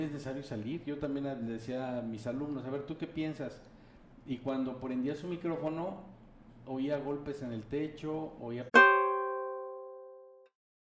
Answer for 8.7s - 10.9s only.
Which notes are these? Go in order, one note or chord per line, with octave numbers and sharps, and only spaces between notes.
G4 C5 C#5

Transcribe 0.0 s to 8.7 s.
es necesario salir. Yo también le decía a mis alumnos, a ver, ¿tú qué piensas? Y cuando prendía su micrófono, oía golpes en el techo, oía